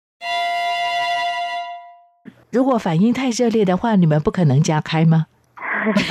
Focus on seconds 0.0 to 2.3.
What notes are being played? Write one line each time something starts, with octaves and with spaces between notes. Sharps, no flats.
F5 B5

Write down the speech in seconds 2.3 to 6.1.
如果反应太热烈的话，你们不可能加开吗？